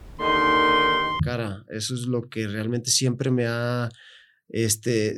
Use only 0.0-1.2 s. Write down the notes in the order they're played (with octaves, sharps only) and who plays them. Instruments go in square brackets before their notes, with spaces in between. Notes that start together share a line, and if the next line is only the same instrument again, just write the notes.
[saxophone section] D#2 D3 D#3 [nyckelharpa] C6